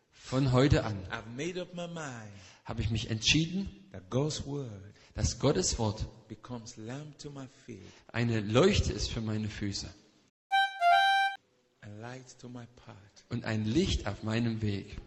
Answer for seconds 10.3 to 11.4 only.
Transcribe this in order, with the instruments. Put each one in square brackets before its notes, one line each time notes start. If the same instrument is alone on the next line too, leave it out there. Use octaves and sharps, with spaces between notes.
[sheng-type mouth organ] G5
F5
G5